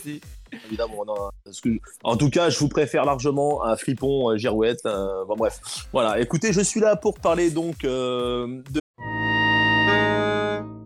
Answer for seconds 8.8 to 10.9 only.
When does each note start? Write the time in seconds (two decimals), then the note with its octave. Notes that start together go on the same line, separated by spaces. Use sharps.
9.01 A1 D#4 A#5
9.87 G#3